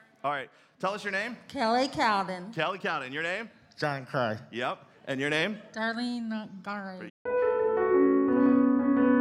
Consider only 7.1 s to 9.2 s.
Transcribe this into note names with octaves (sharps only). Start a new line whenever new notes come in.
B4
A4
A4
F#4
C#4
B3
C#4
B3
C#4
B3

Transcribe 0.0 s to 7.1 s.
All right. Tell us your name. Kelly Cowden. Kelly Cowden. Your name? John Cry. Yep. And your name? Darlene Gary.